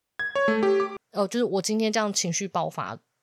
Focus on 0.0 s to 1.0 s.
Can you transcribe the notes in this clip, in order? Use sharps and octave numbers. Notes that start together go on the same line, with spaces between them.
G#6
C#5
A3
G4
D6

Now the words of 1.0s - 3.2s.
呃，就是我今天这样情绪爆发